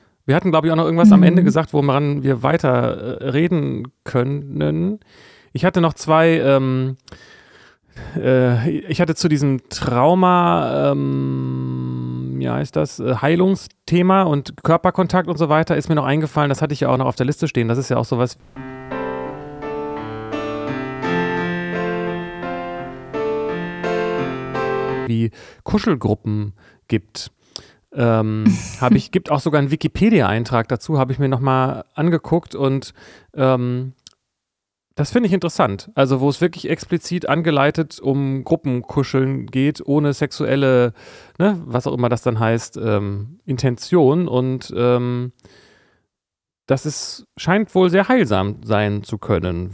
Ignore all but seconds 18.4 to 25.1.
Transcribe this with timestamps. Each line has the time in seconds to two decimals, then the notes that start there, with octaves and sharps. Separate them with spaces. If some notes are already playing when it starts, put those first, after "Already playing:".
18.56 C3
18.91 G3 C4 A4 C5
19.26 D3
19.62 A3 D4 A4
19.96 A2
20.32 A3 D4
20.67 C3
21.02 F3 C4 A4
21.37 F3
21.73 A3 F4 C5
22.07 F3
22.42 C4 F4 C5
22.78 C3
23.14 A3 D4 A4
23.49 F3
23.83 A3 F4 C5
24.18 C3
24.54 A3 C4 G4 C5
24.88 C3